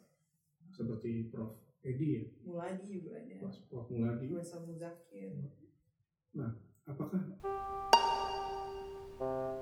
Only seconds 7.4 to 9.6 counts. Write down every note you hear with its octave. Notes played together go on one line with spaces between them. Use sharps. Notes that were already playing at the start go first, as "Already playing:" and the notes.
G4
A#5
C3